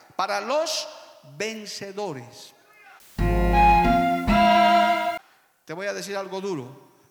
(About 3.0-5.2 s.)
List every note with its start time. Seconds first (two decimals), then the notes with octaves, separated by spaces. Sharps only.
3.18 G#1 F3
3.53 G#5
3.84 C4 F5
4.27 G#3 E4 F5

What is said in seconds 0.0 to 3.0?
para los vencedores.